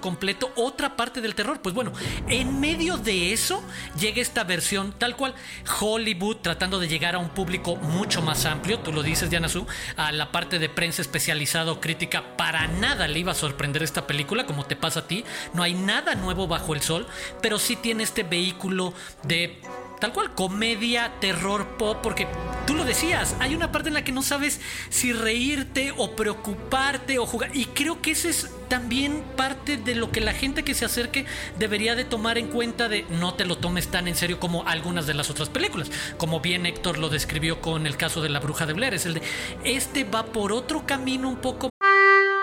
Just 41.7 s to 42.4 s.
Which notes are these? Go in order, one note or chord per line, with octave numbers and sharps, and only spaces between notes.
G4